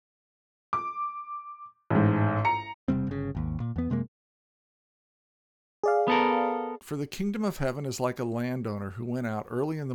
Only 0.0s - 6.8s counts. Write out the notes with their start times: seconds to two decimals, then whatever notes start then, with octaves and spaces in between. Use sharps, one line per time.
0.73 D6
1.90 A1 G#2
2.45 A#5 C#7
2.88 E1 C3 G3 C4
3.07 G1 C#3
3.35 G#1 D#2
3.60 A#2
3.76 E2 B3
3.90 F#2 C3 G#3 A#3
5.84 G#4 D5 F5
6.08 B3 A4 A#4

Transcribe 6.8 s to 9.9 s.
For the kingdom of heaven is like a landowner who went out early in the